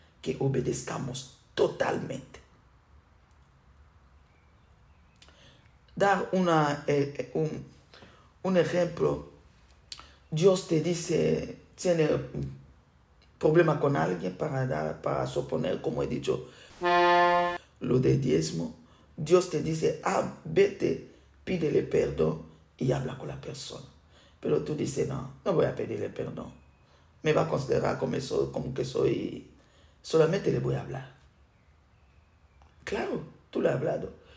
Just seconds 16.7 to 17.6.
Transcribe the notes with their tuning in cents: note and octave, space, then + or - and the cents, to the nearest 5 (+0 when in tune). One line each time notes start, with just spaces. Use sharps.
F3 +10 F4 +0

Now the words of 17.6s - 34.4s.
lo de diezmo, Dios te dice, ah, vete, pídele perdón y habla con la persona. Pero tú dices, no, no voy a pedirle perdón. Me va a considerar como, eso, como que soy, solamente le voy a hablar. Claro, tú le has hablado,